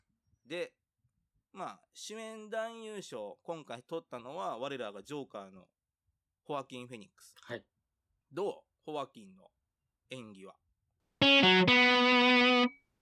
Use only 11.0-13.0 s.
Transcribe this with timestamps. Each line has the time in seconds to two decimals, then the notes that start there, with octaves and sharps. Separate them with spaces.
11.22 C#4
11.43 F#3
11.68 B3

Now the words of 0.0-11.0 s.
で、まあ、主演男優賞、今回取ったのは、我らがジョーカーのホアキン・フェニックス。はい。どう？ホアキンの演技は。